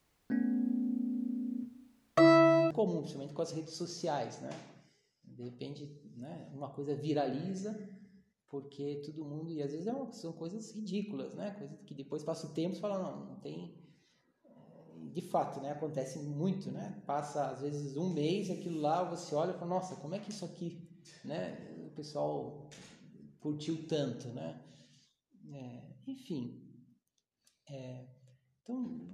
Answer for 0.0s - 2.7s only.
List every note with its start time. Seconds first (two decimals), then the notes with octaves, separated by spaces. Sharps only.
0.30 A3 B3 C#4
2.17 D3 E4 E5